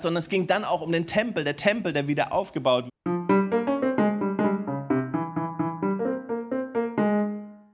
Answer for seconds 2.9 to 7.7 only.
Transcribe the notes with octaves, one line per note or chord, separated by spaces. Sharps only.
F3
G3
A#3
C#4
C4
G#3
G3
G#3
G3
C#3
C3
E3
E3
E3
G3
A#3
C4
A#3
C4
A#3
G#3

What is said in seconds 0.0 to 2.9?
sondern es ging dann auch um den Tempel, der Tempel, der wieder aufgebaut